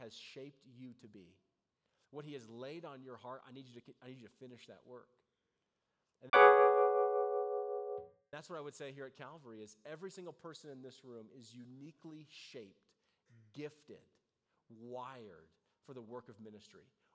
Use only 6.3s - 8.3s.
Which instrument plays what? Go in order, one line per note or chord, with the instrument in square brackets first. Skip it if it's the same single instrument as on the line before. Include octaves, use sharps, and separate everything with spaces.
[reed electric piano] G#4 B4 C#5 F#5 D6